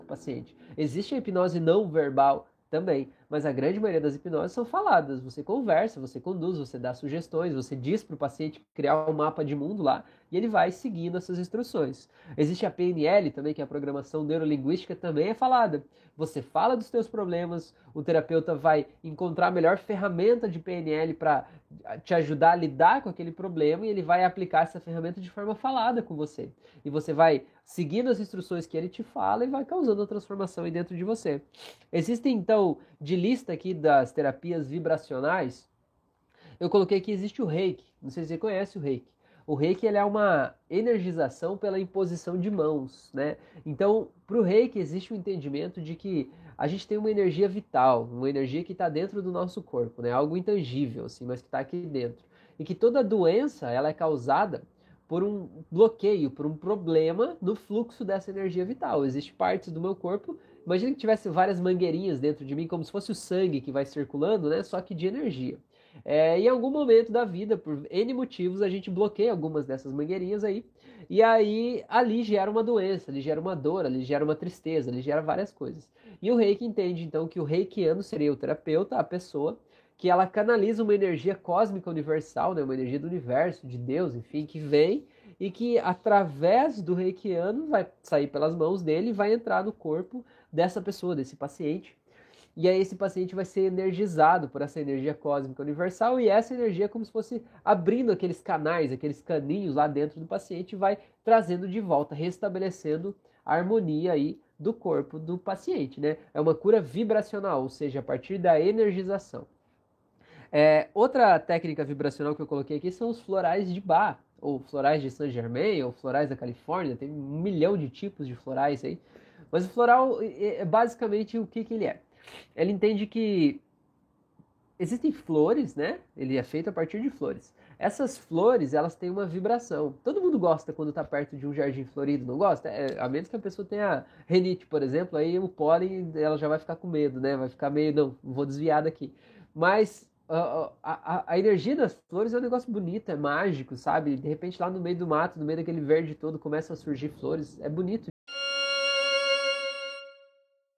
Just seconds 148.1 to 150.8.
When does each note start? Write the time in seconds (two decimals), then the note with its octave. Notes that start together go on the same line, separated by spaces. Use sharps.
148.34 C#5 F6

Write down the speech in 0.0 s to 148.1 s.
o paciente. Existe a hipnose não verbal também, mas a grande maioria das hipnoses são faladas. Você conversa, você conduz, você dá sugestões, você diz para o paciente criar um mapa de mundo lá e ele vai seguindo essas instruções. Existe a PNL também, que é a programação neurolinguística, também é falada. Você fala dos seus problemas, o terapeuta vai encontrar a melhor ferramenta de PNL para te ajudar a lidar com aquele problema e ele vai aplicar essa ferramenta de forma falada com você. E você vai seguindo as instruções que ele te fala e vai causando a transformação aí dentro de você. Existem então de lista aqui das terapias vibracionais, eu coloquei que existe o reiki. Não sei se você conhece o reiki. O reiki ele é uma energização pela imposição de mãos, né? Então, para o reiki existe o um entendimento de que a gente tem uma energia vital, uma energia que está dentro do nosso corpo, né? Algo intangível, assim, mas que está aqui dentro. E que toda doença ela é causada por um bloqueio, por um problema no fluxo dessa energia vital. Existem partes do meu corpo Imagina que tivesse várias mangueirinhas dentro de mim, como se fosse o sangue que vai circulando, né? Só que de energia. É, em algum momento da vida, por N motivos, a gente bloqueia algumas dessas mangueirinhas aí. E aí ali gera uma doença, ali gera uma dor, ali gera uma tristeza, ali gera várias coisas. E o reiki entende então que o reikiano seria o terapeuta, a pessoa, que ela canaliza uma energia cósmica universal, né? uma energia do universo, de Deus, enfim, que vem e que através do reikiano vai sair pelas mãos dele e vai entrar no corpo dessa pessoa, desse paciente. E aí esse paciente vai ser energizado por essa energia cósmica universal e essa energia é como se fosse abrindo aqueles canais, aqueles caninhos lá dentro do paciente e vai trazendo de volta, restabelecendo a harmonia aí do corpo do paciente, né? É uma cura vibracional, ou seja, a partir da energização. É, outra técnica vibracional que eu coloquei aqui são os florais de Bach, ou florais de Saint Germain, ou florais da Califórnia, tem um milhão de tipos de florais aí. Mas o floral é basicamente o que, que ele é. Ele entende que existem flores, né? Ele é feito a partir de flores. Essas flores, elas têm uma vibração. Todo mundo gosta quando está perto de um jardim florido, não gosta? É, a menos que a pessoa tenha renite, por exemplo, aí o pólen, ela já vai ficar com medo, né? Vai ficar meio, não, vou desviar daqui. Mas a, a, a, energia das flores é um negócio bonito, é mágico, sabe? De repente lá no meio do mato, no meio daquele verde todo, começam a surgir flores. É bonito